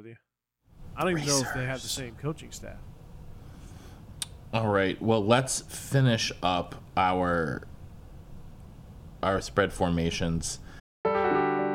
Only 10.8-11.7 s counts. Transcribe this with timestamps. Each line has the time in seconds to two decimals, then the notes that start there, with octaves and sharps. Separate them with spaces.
11.05 G3 A4
11.15 G4
11.24 F#4
11.31 D3 G4
11.59 G3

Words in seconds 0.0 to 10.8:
you, I don't even know if they have the same coaching staff. All right. Well, let's finish up our our spread formations.